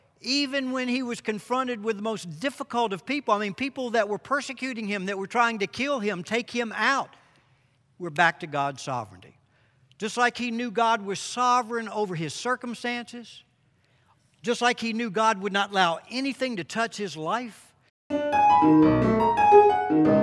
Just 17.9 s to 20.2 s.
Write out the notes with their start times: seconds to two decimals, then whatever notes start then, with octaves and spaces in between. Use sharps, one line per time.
18.10 D4
18.32 G#5
18.50 B5
18.62 D#3
18.82 B1
19.02 A3
19.20 A#5
19.37 G#5
19.52 G#4
19.69 F#5
19.90 D#3
20.05 C#2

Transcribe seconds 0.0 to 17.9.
even when he was confronted with the most difficult of people? I mean, people that were persecuting him, that were trying to kill him, take him out. We're back to God's sovereignty. Just like he knew God was sovereign over his circumstances, just like he knew God would not allow anything to touch his life,